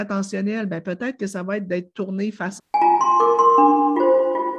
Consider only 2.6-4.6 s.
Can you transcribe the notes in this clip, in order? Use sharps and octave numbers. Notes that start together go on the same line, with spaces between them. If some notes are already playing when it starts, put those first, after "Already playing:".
G#5
F4 A#5
C6
A#4 D6
C6
D4
F4 C5
F4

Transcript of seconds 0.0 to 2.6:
attentionnelles, ben peut-être que ça va être d'être tourné face